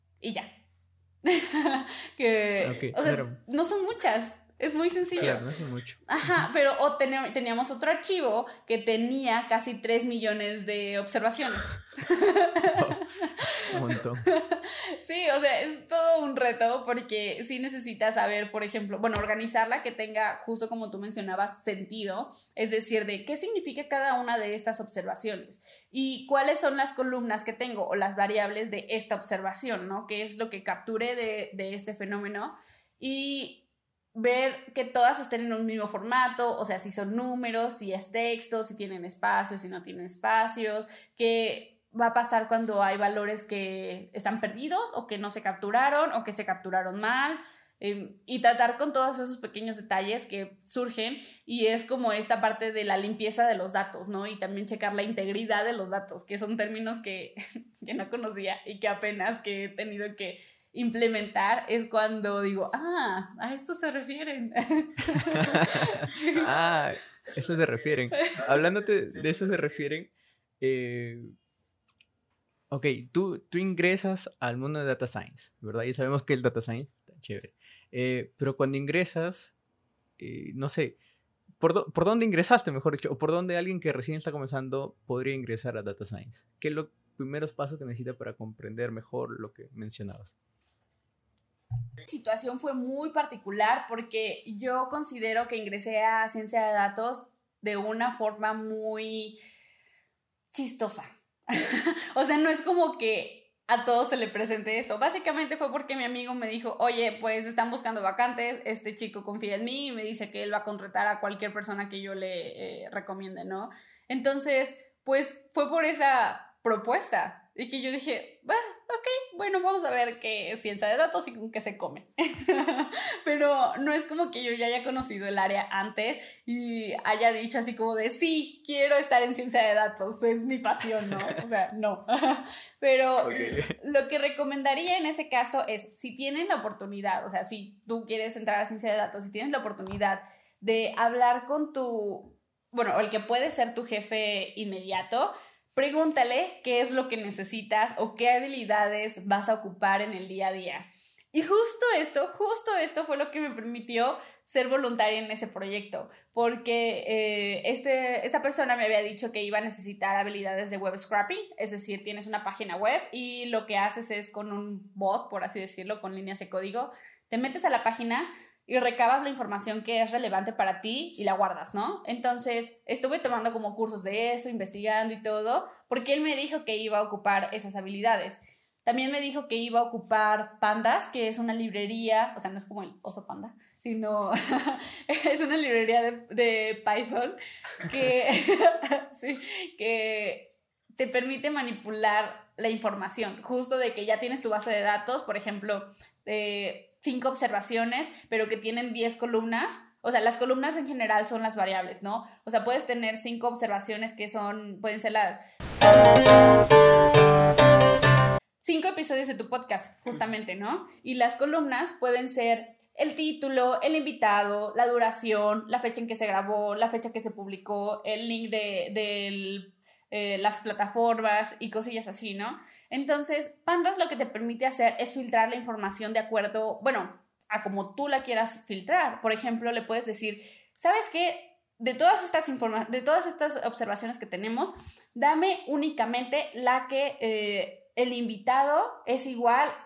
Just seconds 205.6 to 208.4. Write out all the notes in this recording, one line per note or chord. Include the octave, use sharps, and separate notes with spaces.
A#2 G#3 D4
C4
A#3
C4
A#2 G#3
D3 G3 D4
D3 G3
C3 G3 D4
C4
C3 G3 D4
C4